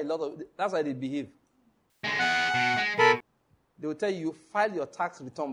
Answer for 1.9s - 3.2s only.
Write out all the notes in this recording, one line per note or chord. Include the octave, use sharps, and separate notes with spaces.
D3 G#3
B3 G#4 F#5
B2
G#3
B2 A4 A#4 B5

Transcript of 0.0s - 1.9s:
a lot of, that's why they behave.